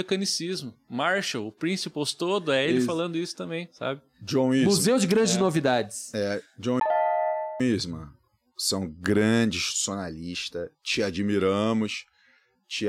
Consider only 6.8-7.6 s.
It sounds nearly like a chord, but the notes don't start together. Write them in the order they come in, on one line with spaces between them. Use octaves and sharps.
A5 D#5 F5